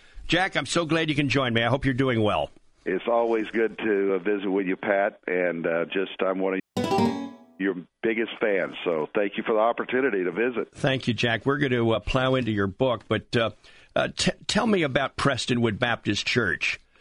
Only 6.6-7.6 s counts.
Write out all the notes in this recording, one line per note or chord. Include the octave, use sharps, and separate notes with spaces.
B3
E4
G4
A#3
C#4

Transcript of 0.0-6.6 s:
Jack, I'm so glad you can join me. I hope you're doing well. It's always good to uh, visit with you, Pat, and uh, just I'm one of